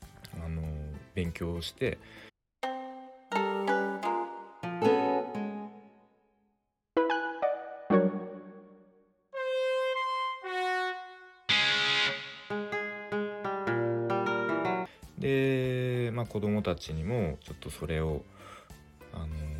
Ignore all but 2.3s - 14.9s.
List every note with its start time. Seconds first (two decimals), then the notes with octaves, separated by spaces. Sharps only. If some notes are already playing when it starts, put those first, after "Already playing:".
2.63 C4
3.32 G3 A4 A#4
3.67 C#4 B4
4.03 G#3 A#3 F4
4.63 F3
4.82 B3 C#4 F#4 G#4 A4
5.35 G#3
6.97 E4 B4 B5
7.10 G#5 F#6
7.42 D5 D#5 F#5
7.90 F#3 G3 D4 F#4 A#4 C#5
9.35 C5
9.95 C6
10.43 F#4
11.51 G#3 C#4
12.50 G#3
12.72 G#4
13.12 G#3
13.44 G3
13.67 A#2
14.10 G3
14.26 A#4
14.49 E3
14.65 F#3